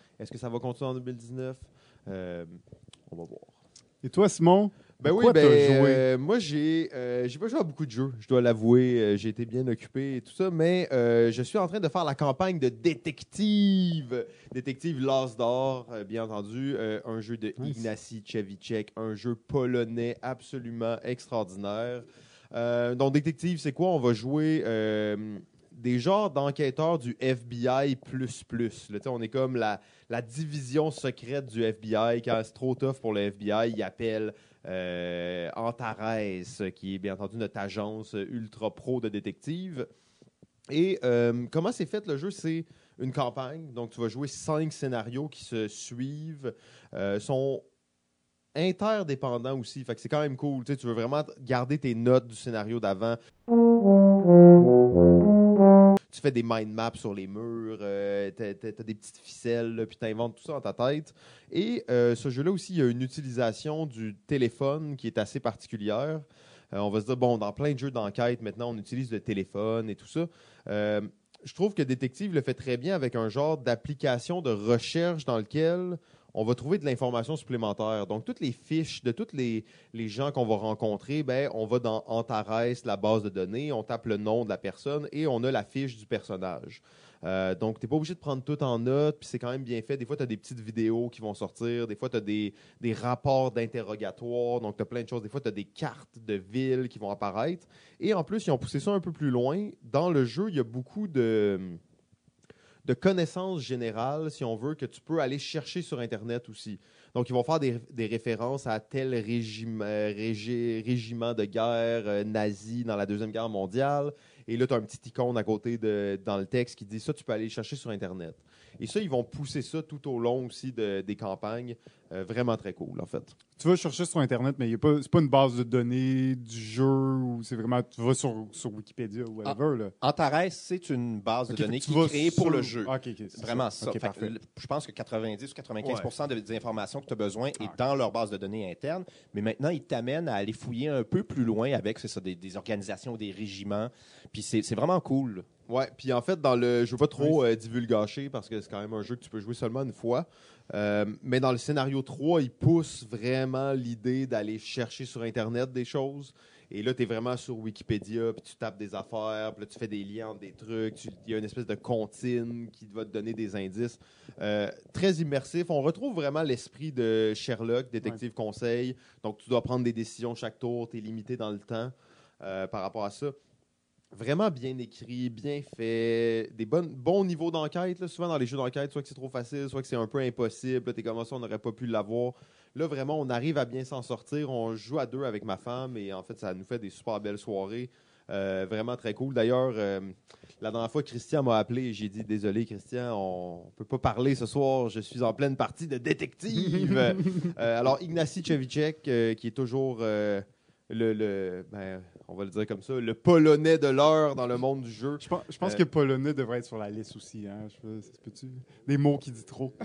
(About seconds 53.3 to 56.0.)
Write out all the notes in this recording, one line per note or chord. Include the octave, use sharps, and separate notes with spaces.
A#3
G3
F3
B2
F2
G#3
G3